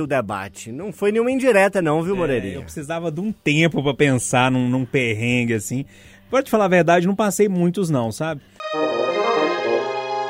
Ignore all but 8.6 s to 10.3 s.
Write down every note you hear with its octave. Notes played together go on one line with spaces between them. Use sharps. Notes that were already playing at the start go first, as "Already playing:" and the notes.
Already playing: D#5 D#6
D#3
C3
A#2
C3
F3 C5 C6
G#3
A#3
G#3
D#3
F3 G#4 G#5
C3
A#2
C3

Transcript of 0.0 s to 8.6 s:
o debate. Não foi nenhuma indireta, não, viu, É, eu Moreirinha? precisava de um tempo pra pensar num, num perrengue assim. Pode te falar a verdade, não passei muitos não, sabe?